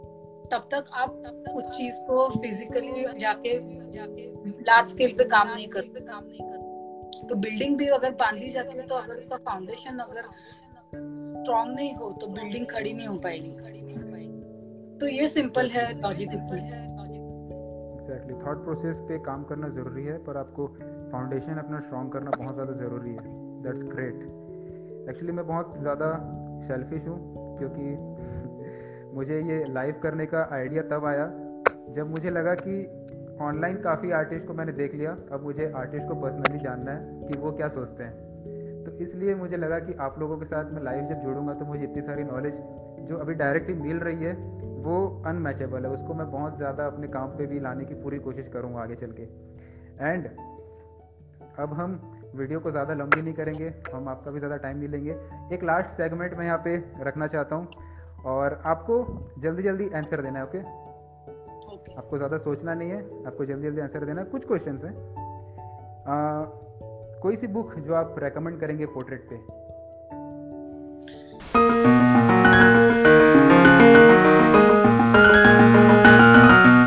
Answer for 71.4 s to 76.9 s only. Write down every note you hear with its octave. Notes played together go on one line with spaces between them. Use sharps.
A#3 D#6
A#3
B2
B2
A#2
F#3
A#2 F#6
G#6
A#3 F#6
A#3
A#3
D#3 F#6
D#3
C#3
F3
C#3 F#6
A#3
D#3 F#6
F#3
D#3
A#3
G#3 D#6
G#3
A#2
A#2
G#3 F6
F#6
G#3 G#6
A#2 G#6
A#2
G#3
G#3
A#2 F#6
A#2 F6
B2 F#6
D#6
F#3 F6
B2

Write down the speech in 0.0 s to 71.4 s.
तब तक आप उस चीज़ को फिजिकली जाके लार्ज स्केल पे काम नहीं करते काम नहीं करते तो बिल्डिंग भी अगर बांधी जाती है तो अगर उसका फाउंडेशन अगर स्ट्रॉन्ग नहीं हो तो बिल्डिंग खड़ी नहीं हो पाएगी। तो ये सिंपल है लॉजिक इसमें एग्जैक्टली थॉट प्रोसेस पे काम करना ज़रूरी है, पर आपको फाउंडेशन अपना स्ट्रॉन्ग करना बहुत ज़्यादा ज़रूरी है। दैट्स ग्रेट एक्चुअली मैं बहुत ज़्यादा सेल्फिश हूँ, क्योंकि मुझे ये लाइव करने का आइडिया तब आया, जब मुझे लगा कि ऑनलाइन काफ़ी आर्टिस्ट को मैंने देख लिया। अब मुझे आर्टिस्ट को पर्सनली जानना है कि वो क्या सोचते हैं। तो इसलिए मुझे लगा कि आप लोगों के साथ मैं लाइव जब जुड़ूँगा तो मुझे इतनी सारी नॉलेज जो अभी डायरेक्टली मिल रही है, वो अनमैचेबल है। उसको मैं बहुत ज़्यादा अपने काम पे भी लाने की पूरी कोशिश करूँगा आगे चल के। एंड अब हम वीडियो को ज़्यादा लंबी नहीं करेंगे, हम आपका भी ज़्यादा टाइम नहीं लेंगे एक लास्ट सेगमेंट मैं यहाँ पे रखना चाहता हूँ और आपको जल्दी जल्दी आंसर देना है ओके आपको ज़्यादा सोचना नहीं है, आपको जल्दी जल्दी आंसर देना कुछ क्वेश्चन हैं। कोई सी बुक जो आप रेकमेंड करेंगे पोर्ट्रेट पे?